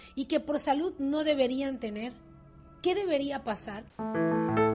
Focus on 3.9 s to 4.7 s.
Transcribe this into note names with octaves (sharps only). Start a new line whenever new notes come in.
A3
E3
A3
A2
A4